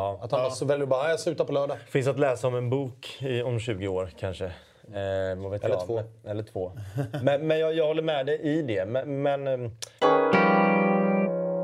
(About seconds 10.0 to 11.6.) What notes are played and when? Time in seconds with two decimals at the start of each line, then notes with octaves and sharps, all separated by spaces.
10.02 D#3 C#4 G#4 B4
10.33 F3 G3 G4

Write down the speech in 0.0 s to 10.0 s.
Att han bara så väljer bara, "Ah, jag slutar på lördag. finns att läsa om en bok i, om 20 år kanske. Eh, vad vet Eller jag. två. Eller två. men men jag, jag håller med dig i det. Men, men eh,